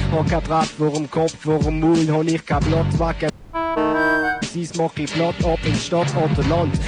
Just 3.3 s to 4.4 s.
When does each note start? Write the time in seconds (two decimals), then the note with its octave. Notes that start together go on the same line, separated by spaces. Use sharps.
3.54 E4
3.76 D#3 A3
3.94 E4 G6
4.23 F#5